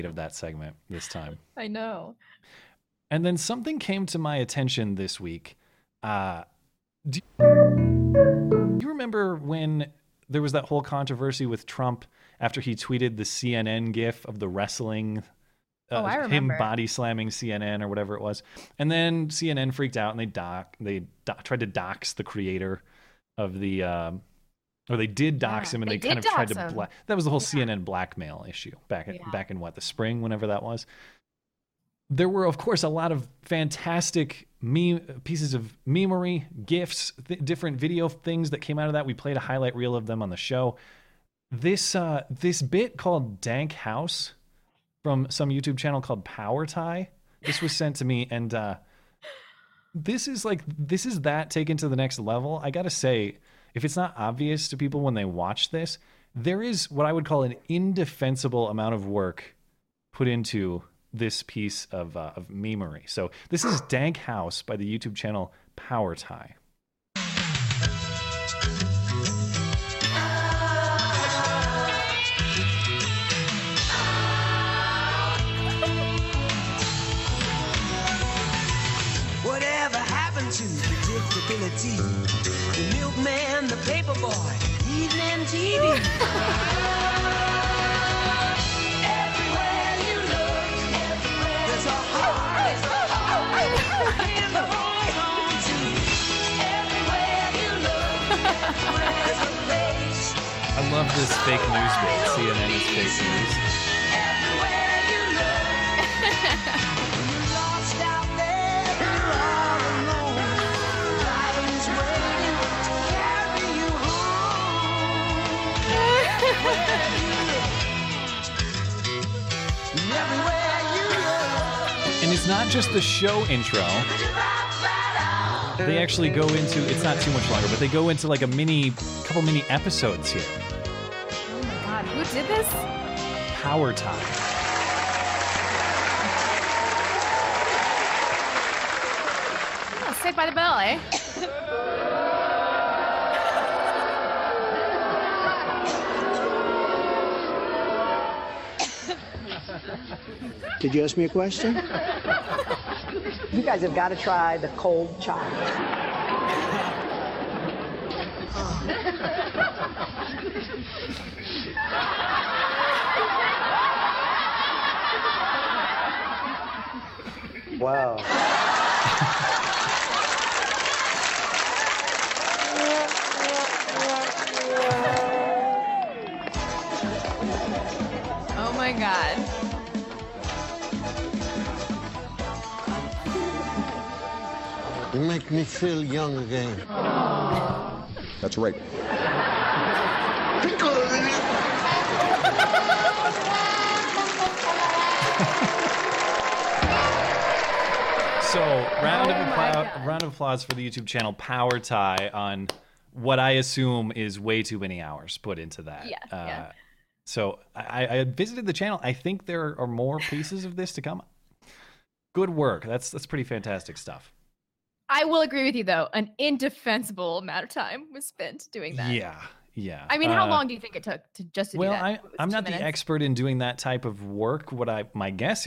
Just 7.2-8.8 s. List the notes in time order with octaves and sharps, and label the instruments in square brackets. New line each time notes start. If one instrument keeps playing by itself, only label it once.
[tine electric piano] B2 F#3 A3 D4 [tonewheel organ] D5
[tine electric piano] E2 B2 A3 E4
[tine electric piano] D3 A3 C#4 E4 [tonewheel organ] C#5
[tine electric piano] B2 F#3 A3 E4 [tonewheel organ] A4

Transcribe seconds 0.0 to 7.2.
of that segment this time. I know. And then something came to my attention this week. Uh, do